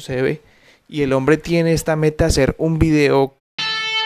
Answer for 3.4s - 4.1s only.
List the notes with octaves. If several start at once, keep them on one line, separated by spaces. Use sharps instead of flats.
A4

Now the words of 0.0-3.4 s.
Sebe y el hombre tiene esta meta hacer un video